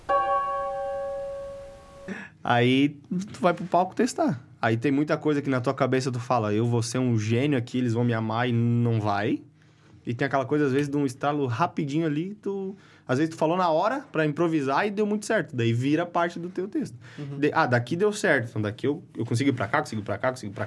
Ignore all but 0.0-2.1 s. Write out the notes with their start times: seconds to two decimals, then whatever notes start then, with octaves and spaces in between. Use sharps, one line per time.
0.09 C#5 G5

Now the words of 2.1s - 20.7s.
Aí tu vai pro palco testar. Aí tem muita coisa que na tua cabeça tu fala, eu vou ser um gênio aqui, eles vão me amar e não vai. E tem aquela coisa, às vezes, de um estalo rapidinho ali, tu... Às vezes tu falou na hora pra improvisar e deu muito certo. Daí vira parte do teu texto. De- ah, daqui deu certo. Então daqui eu, eu consigo ir pra cá, consigo ir pra cá, consigo ir pra